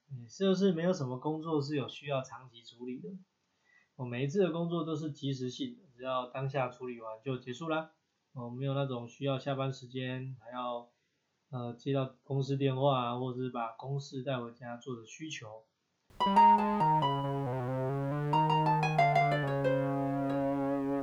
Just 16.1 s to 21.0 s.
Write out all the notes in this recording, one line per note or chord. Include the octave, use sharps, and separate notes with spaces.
B5
G3
G#3 A#5
G#3 A5
D#3 A#5
C#3 B5
C#3
B2
C3
B2
C3
C#3
D3
D#3 A#5
A#5
A5
G#5
D3 F5
F5
D3
D5
C#3 C#5
C5
C#5